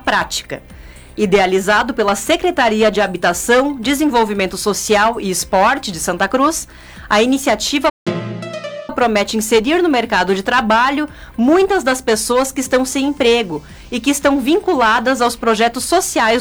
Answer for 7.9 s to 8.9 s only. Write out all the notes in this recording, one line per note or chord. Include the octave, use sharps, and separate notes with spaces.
A#2 F3 G#3 E5
E5
D#5
D5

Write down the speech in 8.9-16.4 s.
promete inserir no mercado de trabalho muitas das pessoas que estão sem emprego e que estão vinculadas aos projetos sociais